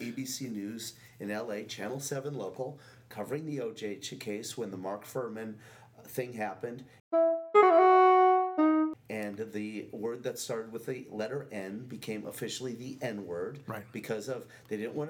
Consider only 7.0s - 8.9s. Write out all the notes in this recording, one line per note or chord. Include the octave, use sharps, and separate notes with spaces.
E4
G#4
F#4
E4
F#4
D#4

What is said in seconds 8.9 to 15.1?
and the word that started with the letter N became officially the N word. Right. Because of they didn't want